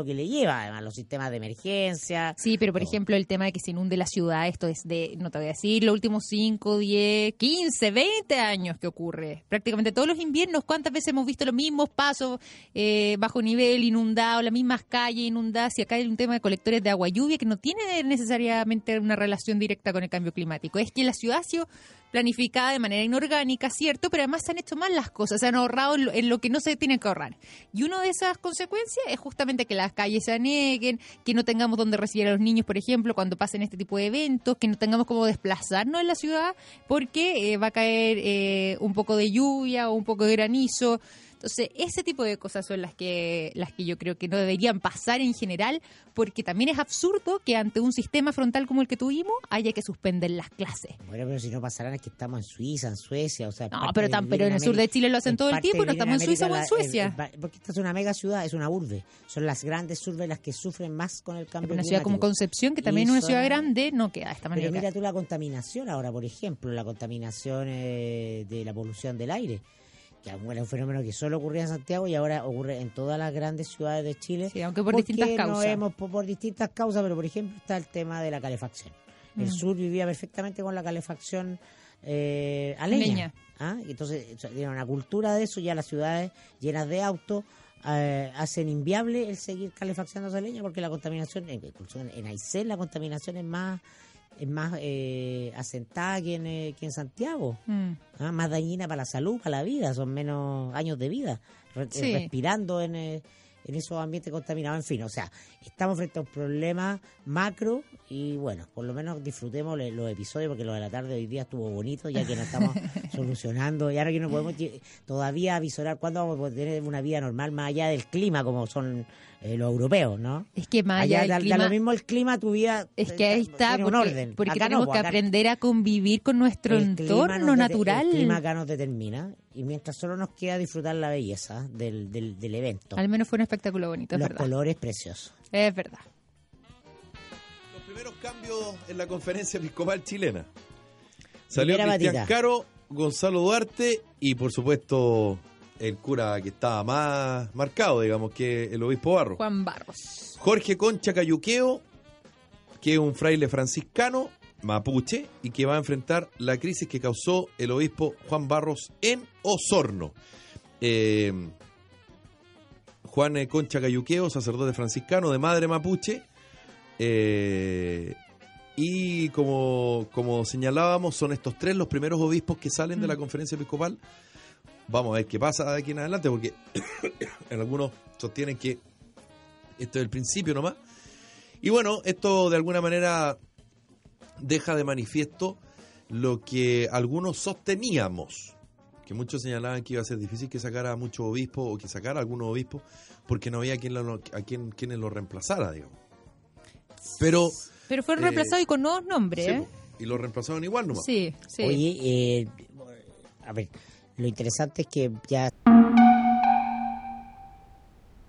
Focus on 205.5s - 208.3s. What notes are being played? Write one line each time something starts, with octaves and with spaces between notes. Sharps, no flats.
A#3
F#5
G5